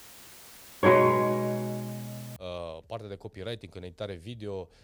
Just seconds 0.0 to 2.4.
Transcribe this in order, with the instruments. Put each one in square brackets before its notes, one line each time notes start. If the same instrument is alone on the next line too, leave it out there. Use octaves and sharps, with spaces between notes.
[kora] B2 G#3 D#4 C#5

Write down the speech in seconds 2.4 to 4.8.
partea de copywriting, în editare video,